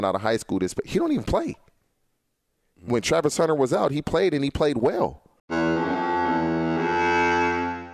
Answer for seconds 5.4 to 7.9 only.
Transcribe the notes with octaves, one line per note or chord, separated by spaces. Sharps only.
E2
F2
F#2
F2
E2
F2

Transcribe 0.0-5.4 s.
out of high school. This, he don't even play. When Travis Hunter was out, he played and he played well.